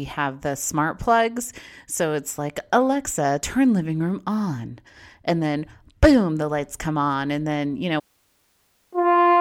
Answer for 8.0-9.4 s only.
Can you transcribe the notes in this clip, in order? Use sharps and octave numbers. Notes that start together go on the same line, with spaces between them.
F4